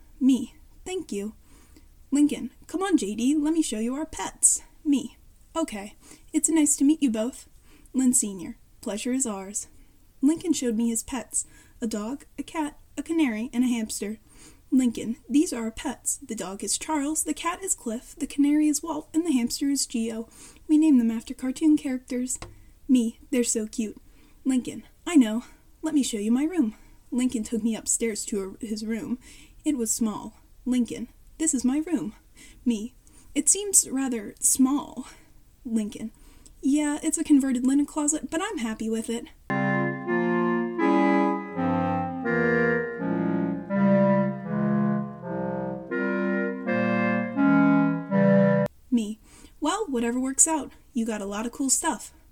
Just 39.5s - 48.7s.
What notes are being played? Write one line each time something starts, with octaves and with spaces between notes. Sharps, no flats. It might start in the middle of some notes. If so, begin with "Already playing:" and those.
Already playing: C#3 G3 C4 F4
F3 A#3 F4
G3 C#4 E4 G#4
G2 F3 C4
E2 E3 A#3 F4 A#4
C2 A#2 F3 G#3 C#4
C#2 C#3 G3
C#2 C#3 E3 G#3
C2 C3 F3
G3 C4 F4 A#4
A#2 G3 A#3 F4 C5
E3 G#3 C#4
C#3 E3 G3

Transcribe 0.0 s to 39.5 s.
Me. Thank you. Lincoln. Come on, JD. Let me show you our pets. Me. Okay. It's nice to meet you both. Lynn Sr. Pleasure is ours. Lincoln showed me his pets a dog, a cat, a canary, and a hamster. Lincoln. These are our pets. The dog is Charles, the cat is Cliff, the canary is Walt, and the hamster is Geo. We name them after cartoon characters. Me, they're so cute. Lincoln, I know. Let me show you my room. Lincoln took me upstairs to his room. It was small. Lincoln, this is my room. Me, it seems rather small. Lincoln, yeah, it's a converted linen closet, but I'm happy with it.